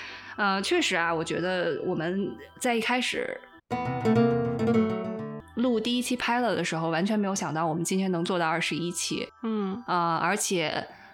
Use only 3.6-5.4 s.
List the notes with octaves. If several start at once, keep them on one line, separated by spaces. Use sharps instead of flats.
E2 B3
C3
C3 A3
C3 A#3
E2
C3
G2 A3
A#3
F#3 A3
F#3
A3
D3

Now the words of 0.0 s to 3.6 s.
呃，确实啊，我觉得我们在一开始